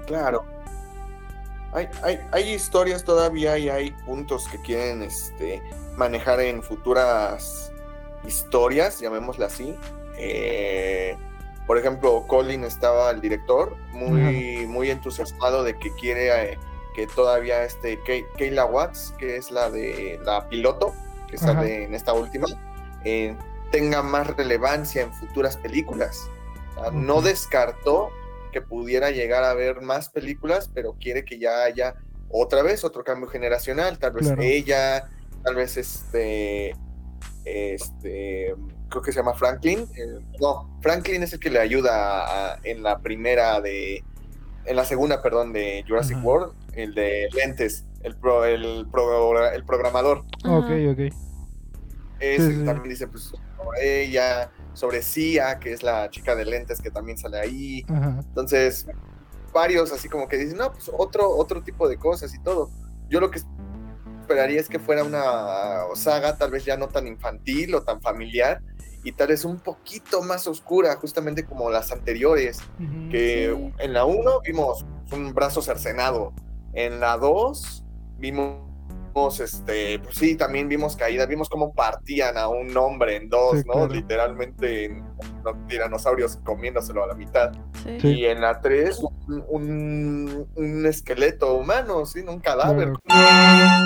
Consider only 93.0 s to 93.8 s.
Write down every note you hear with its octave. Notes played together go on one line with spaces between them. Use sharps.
F#3 A5 F6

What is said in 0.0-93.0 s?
Claro. Hay, hay, hay historias todavía y hay puntos que quieren este, manejar en futuras historias, llamémosla así. Eh, por ejemplo, Colin estaba, el director, muy, muy entusiasmado de que quiere eh, que todavía este Kay- Kayla Watts, que es la de la piloto, que Ajá. sale en esta última, eh, tenga más relevancia en futuras películas. O sea, No descartó que pudiera llegar a ver más películas, pero quiere que ya haya otra vez otro cambio generacional, tal vez Claro. ella, tal vez este, este, creo que se llama Franklin, eh, no, Franklin es el que le ayuda a- en la primera de, en la segunda, perdón, de Jurassic. World, el de lentes, el, pro- el, pro- el programador. Ok, ok. Ese Sí, sí. también dice pues sobre ella, sobre Sia, que es la chica de lentes que también sale ahí. Ajá. Entonces, varios así como que dicen, no, pues otro, otro tipo de cosas y todo. Yo lo que esperaría es que fuera una saga tal vez ya no tan infantil o tan familiar y tal vez un poquito más oscura, justamente como las anteriores, Ujú. que Sí. en la 1 vimos un brazo cercenado, en la 2 vimos este, pues sí, también vimos caídas, vimos cómo partían a un hombre en dos, Sí, ¿no? claro. Literalmente en los tiranosaurios comiéndoselo a la mitad. Sí. Sí. Y en la 3, un, un, un esqueleto humano, ¿sí? Un cadáver Claro, claro.